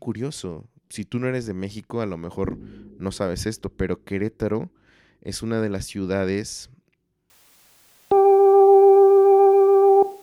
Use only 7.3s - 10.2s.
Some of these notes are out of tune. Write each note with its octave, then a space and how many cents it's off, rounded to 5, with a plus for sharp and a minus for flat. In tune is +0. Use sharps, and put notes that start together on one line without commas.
G4 +5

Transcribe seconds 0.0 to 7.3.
curioso, si tú no eres de México, a lo mejor no sabes esto, pero Querétaro es una de las ciudades